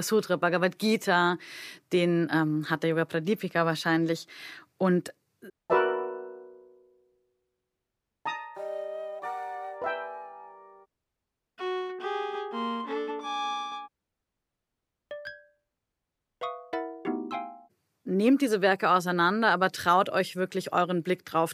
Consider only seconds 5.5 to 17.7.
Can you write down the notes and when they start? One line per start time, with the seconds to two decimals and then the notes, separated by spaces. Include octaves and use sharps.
5.70 F#4 A#4 B4 D5 E5 A5
8.26 A5 A#5 D#6
8.56 G3 D#5
9.22 A#4 D5 F#5 D6
9.82 B4 E5 G5 G#5
11.58 F#4
12.01 G4 G#4
12.52 A#3 C6
12.86 D4 A4
13.21 G#5 D6
15.11 D5
15.25 G6 G#6
16.41 B4 E5 F5 C#6 D#6
16.73 E4 A#4 E5 F#5 B5 A6
17.05 A3 B3 D#4 E4 F#4 G4
17.31 F5 G5 G#5 C6 E6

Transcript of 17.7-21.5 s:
nehmt diese Werke auseinander, aber traut euch wirklich euren Blick drauf